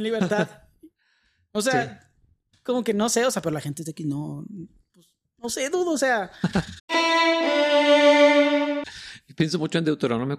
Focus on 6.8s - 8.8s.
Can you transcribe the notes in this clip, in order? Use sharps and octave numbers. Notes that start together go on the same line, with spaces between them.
E4
D4